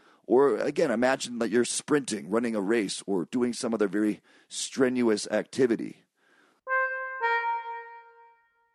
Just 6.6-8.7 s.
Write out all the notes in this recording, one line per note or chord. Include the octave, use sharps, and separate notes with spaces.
C5
A#4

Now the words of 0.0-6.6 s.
Or again, imagine that you're sprinting, running a race, or doing some other very strenuous activity.